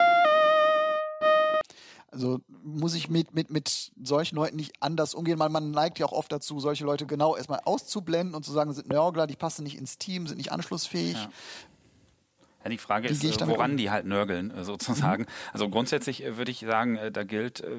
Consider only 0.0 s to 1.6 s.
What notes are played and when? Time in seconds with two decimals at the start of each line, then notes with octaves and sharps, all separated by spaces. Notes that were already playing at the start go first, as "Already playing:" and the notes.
Already playing: F5
0.25 D#5
1.23 D#5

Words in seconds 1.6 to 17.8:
Also muss ich mit, mit, mit solchen Leuten nicht anders umgehen. Man, man neigt ja auch oft dazu, solche Leute genau erstmal auszublenden und zu sagen, sind Nörgler, die passen nicht ins Team, sind nicht anschlussfähig. Ja. Ja, die Frage ist, äh, woran um? die halt nörgeln, äh, sozusagen. Mhm. Also grundsätzlich äh, würde ich sagen, da gilt